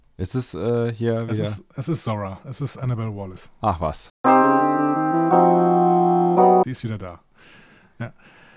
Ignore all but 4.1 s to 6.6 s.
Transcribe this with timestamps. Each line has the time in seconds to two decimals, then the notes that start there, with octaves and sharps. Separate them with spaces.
4.24 C3 C4 D#4 G4 C5
4.43 C#3
4.60 D3
4.78 D3
4.95 D#3
5.13 E3
5.30 F3 C4 D#4 F#4
6.36 F#3 G3 B3 D#4 F#4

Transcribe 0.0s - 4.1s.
Ist es äh, hier wieder? Es ist, es ist Zora. Es ist Annabelle Wallace. Ach was.